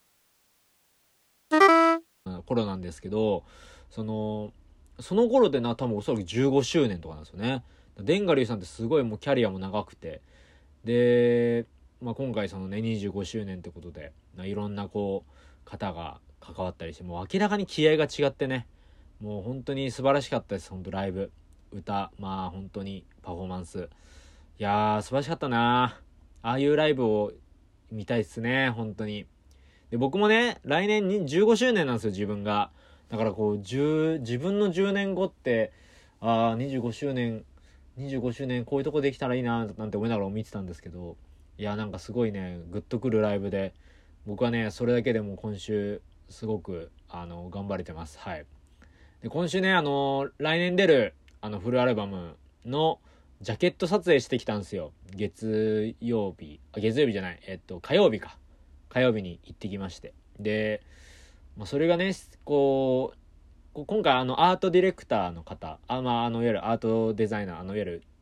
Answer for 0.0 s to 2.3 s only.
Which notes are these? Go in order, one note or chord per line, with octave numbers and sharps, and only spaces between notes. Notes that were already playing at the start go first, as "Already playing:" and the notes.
D#4
G4
E4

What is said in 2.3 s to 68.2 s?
頃なんですけど、その、その頃でな、多分おそらく15周年とかなんですよね。デンガリューさんってすごいもうキャリアも長くて、で、まあ、今回そのね、25周年ってことで、いろんなこう、方が関わったりして、もう明らかに気合が違ってね、もう本当に素晴らしかったです、本当ライブ。歌、まあ本当にパフォーマンス。いやー、素晴らしかったなああいうライブを見たいっすね、本当に。で、僕もね、来年に15周年なんですよ、自分が。だからこう、10、自分の10年後って、ああ、25周年 25周年こういうとこできたらいいななんて思いながら見てたんですけど、いや、なんかすごいね、グッとくるライブで、僕はね、それだけでも今週、すごく、あの、頑張れてます。はい。で、今週ね、あの、来年出る、あの、フルアルバムの、ジャケット撮影してきたんですよ。月曜日、あ、月曜日じゃない、えっと、火曜日か。火曜日に行ってきまして。で、まあ、それがね、こう、今回あのアートディレクターの方、あ、まあ、あの、いわゆるアートデザイナー、あの、いわゆる